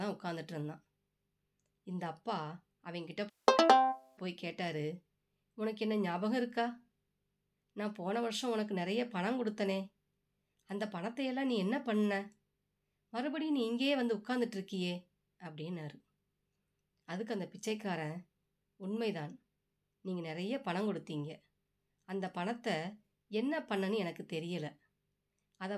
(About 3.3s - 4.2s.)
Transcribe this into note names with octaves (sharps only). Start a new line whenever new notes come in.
C5
E4
C4